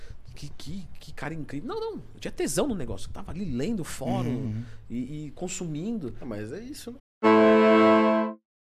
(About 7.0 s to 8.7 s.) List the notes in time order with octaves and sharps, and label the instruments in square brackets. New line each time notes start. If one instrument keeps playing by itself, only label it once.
[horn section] A3 E4 C5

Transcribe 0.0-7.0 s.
que, que, que cara incrível. Não, não, eu tinha tesão no negócio. Eu tava ali lendo fórum e, e consumindo. Ah, Mas é isso, né?